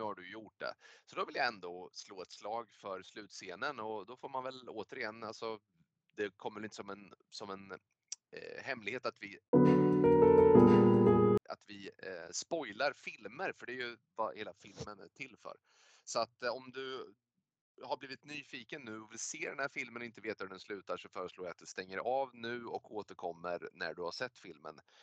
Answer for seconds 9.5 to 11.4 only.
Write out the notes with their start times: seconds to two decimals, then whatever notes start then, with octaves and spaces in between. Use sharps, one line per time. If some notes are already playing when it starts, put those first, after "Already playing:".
9.53 D3 F#3 B3 B4
10.04 A#4
10.22 A4
10.38 A4
10.55 A#2 G3 B3 G#4
11.07 G#4